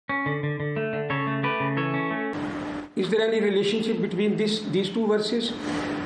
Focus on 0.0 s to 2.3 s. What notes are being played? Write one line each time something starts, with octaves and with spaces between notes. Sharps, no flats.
C#4
D3
D3
D3
A3
D3
C#3 A4 C#5
A3
A3 G4 B4
C#3
E3 A4 C#5
C#4
A3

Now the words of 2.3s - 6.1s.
is there any relationship between this, these two verses?